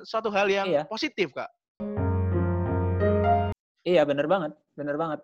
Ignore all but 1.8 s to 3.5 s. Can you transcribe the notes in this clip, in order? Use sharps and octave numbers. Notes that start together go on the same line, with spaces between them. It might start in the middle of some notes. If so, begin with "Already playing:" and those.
Already playing: G#3 C#5
F#2
F3
F#2
G#3 D#5
F5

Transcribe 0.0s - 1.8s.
suatu hal yang Iya. positif kak